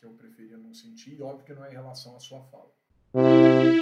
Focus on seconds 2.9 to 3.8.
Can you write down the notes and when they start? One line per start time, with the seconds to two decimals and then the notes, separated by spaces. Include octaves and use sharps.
3.15 C3 E4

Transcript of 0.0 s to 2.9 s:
eu preferia não sentir, e óbvio que não é em relação à sua fala.